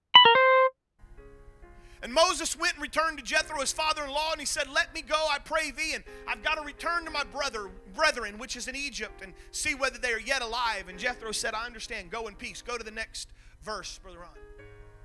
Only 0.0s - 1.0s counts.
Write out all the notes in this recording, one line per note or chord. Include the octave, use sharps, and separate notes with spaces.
B5
A#4
C5